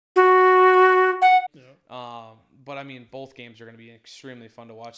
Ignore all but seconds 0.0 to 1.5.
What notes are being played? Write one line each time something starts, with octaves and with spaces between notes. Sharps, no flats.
F#4
F#5